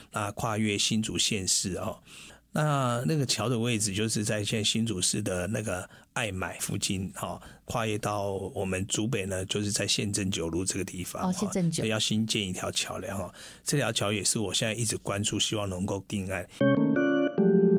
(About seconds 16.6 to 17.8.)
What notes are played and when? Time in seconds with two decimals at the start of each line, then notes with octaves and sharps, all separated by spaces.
16.61 C3 G#3 C#4 C#5 G6
16.77 D#3 A3 A#3 C#4
16.96 C#4 F4 D5 F#6
17.38 F3 F#3 G#3 A3 G4